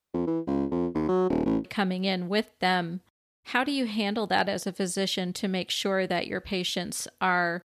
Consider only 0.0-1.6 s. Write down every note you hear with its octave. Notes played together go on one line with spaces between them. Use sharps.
F2
E3
C#2
F2
D#2
F#3
D#1
A1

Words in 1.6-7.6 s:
coming in with them how do you handle that as a physician to make sure that your patients are